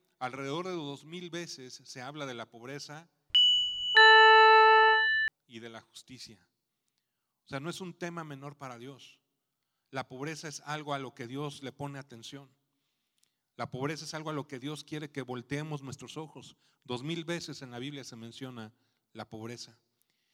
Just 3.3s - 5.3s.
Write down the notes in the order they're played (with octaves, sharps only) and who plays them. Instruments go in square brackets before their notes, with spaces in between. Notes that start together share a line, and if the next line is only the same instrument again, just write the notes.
[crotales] F#7
[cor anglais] A4 [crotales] A6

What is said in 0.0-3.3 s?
alrededor de dos mil veces se habla de la pobreza